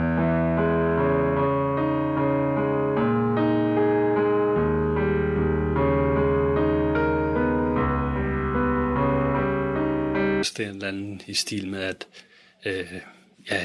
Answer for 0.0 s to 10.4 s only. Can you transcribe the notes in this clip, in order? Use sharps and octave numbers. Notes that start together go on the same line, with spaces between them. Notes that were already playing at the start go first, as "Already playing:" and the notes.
Already playing: E2
E3
G#3
C#3
C#3
D#4
C#3
G#3
A#2
D#4
G#4
G#3
D#2
G3
D#2
C#3
G#3
D#4
A#4
B3
C#2
G3
B3
C#3
G3
D#4
G3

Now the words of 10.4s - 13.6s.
sådan en eller anden i stil med, at øh, ja,